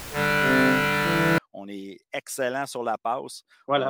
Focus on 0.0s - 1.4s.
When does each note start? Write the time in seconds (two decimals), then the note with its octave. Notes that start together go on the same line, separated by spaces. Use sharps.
0.12 D3 G3 D4
0.43 C3
1.05 E3